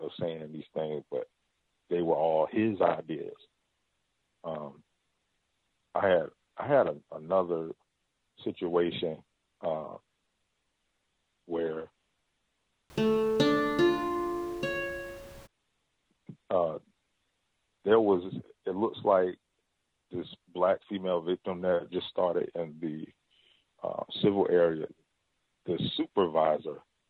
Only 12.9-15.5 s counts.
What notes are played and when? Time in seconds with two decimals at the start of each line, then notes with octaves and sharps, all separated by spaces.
12.98 A3
13.40 D4
13.79 F4
14.63 C#5